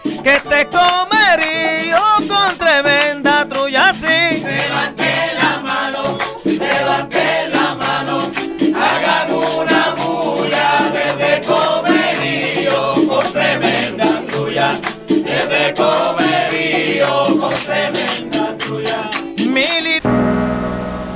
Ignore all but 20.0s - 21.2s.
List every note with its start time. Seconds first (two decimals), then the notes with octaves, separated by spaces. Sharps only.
20.05 B1 B2 G#3 D4